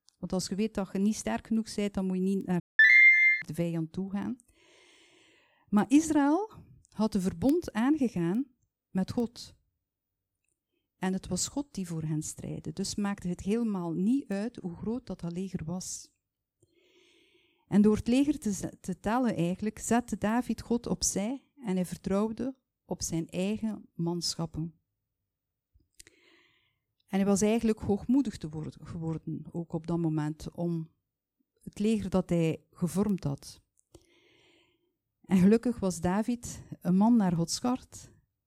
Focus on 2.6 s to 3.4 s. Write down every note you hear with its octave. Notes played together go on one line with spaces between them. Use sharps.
A6
B6
C7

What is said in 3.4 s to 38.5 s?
de vijand toe gaan. Maar Israël had een verbond aangegaan met God. En het was God die voor hen strijdde. Dus maakte het helemaal niet uit hoe groot dat, leger was. En door het leger te, te tellen eigenlijk, zette David God opzij en hij vertrouwde op zijn eigen manschappen. En hij was eigenlijk hoogmoedig te worden, geworden, ook op dat moment, om het leger dat hij gevormd had. En gelukkig was David een man naar Gods hart,